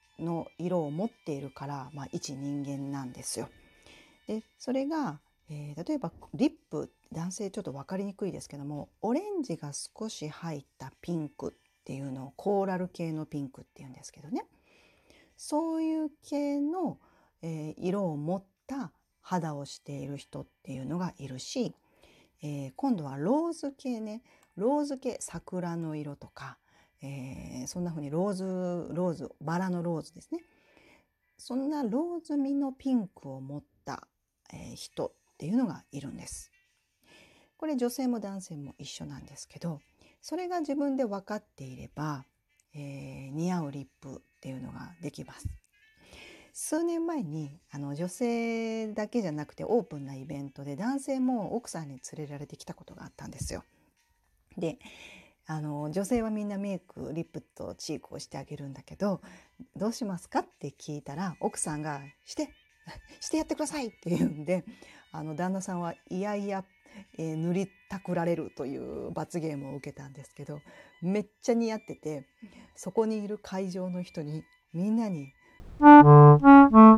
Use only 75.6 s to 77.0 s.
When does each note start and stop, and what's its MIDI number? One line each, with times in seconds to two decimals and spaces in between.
75.83 76.01 62
76.03 76.32 50
76.43 76.63 61
76.73 76.91 57